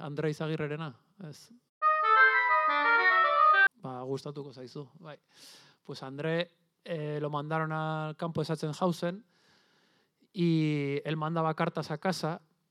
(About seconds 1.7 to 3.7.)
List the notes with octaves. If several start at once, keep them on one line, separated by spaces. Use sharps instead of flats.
D#5
A4
C5
B5
D#5
D4
A#4
F#4
E5
D5
D#5
G4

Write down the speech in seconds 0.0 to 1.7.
Andrés Aguirre Es,